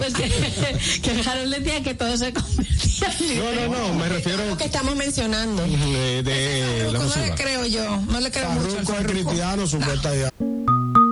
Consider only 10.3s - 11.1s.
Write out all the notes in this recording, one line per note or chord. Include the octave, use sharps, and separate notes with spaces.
A#3 C#4
B2 D#6
A#3 D#6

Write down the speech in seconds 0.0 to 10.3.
Pues que, que Harold decía que todo se convertía en No, no, no, me refiero Lo que estamos mencionando. de, de la Farruko, no le creo yo. No le creo mucho. al Farruko es Farruko. cristiano, supuestamente.